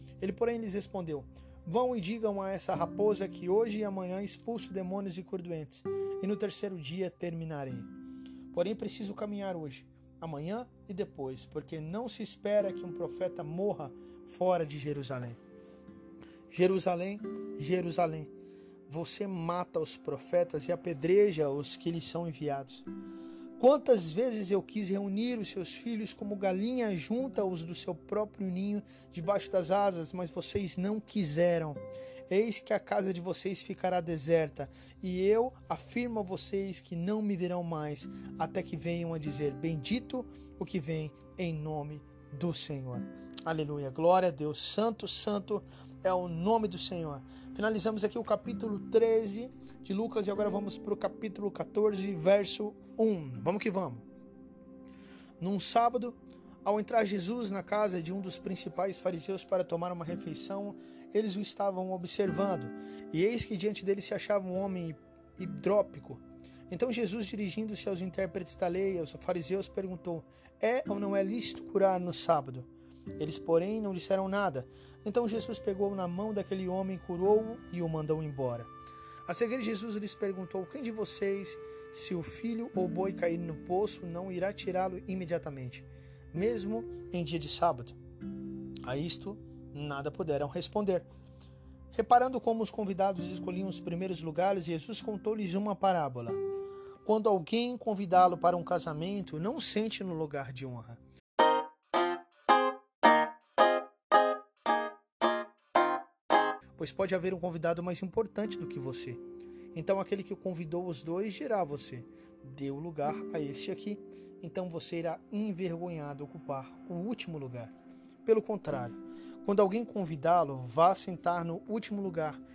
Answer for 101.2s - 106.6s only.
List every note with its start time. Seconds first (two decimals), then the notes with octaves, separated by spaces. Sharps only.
101.39 D#3 C4 D#4 A#4 D#5
101.94 F3 C4 F4
102.49 C4 G#4 C5
103.03 D#3 A#3 D#4 A#4
103.58 C4 F4 G#4 D#5
104.12 C4 G#4 D#5
104.66 A#3 D#4 G#4
105.21 A#3 F4 G#4 D#5
105.75 D#3 C4 F4
106.30 D#3 C4 G#4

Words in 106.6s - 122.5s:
pois pode haver um convidado mais importante do que você. Então aquele que convidou os dois dirá a você: o lugar a este aqui. Então você irá envergonhado ocupar o último lugar. Pelo contrário, quando alguém convidá-lo, vá sentar no último lugar,